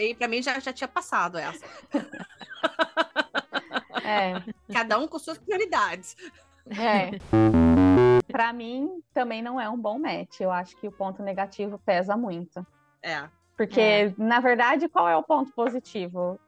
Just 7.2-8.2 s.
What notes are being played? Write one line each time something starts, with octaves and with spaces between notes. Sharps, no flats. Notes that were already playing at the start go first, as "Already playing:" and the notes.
A2
E2
F#2
B2